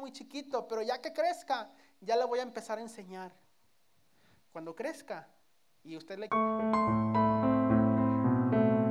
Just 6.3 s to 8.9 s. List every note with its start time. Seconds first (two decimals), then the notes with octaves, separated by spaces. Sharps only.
6.32 A3 C#6
6.59 A3
6.73 C6
6.87 A2
7.15 A3 B5
7.43 C4
7.70 A2
7.98 C4
8.24 B2
8.52 A3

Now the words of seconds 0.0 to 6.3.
muy chiquito, pero ya que crezca, ya le voy a empezar a enseñar. Cuando crezca y usted le